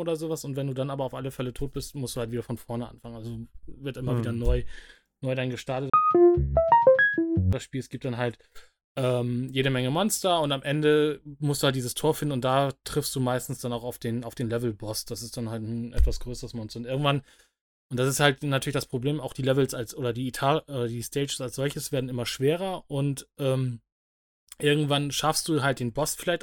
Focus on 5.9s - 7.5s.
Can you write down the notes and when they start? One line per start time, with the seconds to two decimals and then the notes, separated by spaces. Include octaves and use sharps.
5.94 D#6
6.15 F4
6.37 C#2
6.57 E5
6.72 A#5
6.87 C5
6.99 G#6
7.18 E4
7.37 F#2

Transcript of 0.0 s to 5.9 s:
oder sowas und wenn du dann aber auf alle Fälle tot bist, musst du halt wieder von vorne anfangen. Also wird immer Hm. wieder neu, neu dann gestartet,